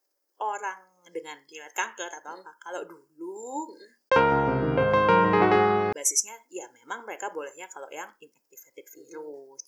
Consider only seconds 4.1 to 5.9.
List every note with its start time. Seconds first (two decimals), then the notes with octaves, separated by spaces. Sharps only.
4.11 C5
4.16 C#2 A#4
4.32 C#2
4.47 C3
4.62 D#3
4.77 G#2 C5
4.93 G#2 C5
5.09 F#3 A#4
5.24 G#2 A#4
5.33 G#4
5.40 G#2 F#4
5.51 G#2 G#4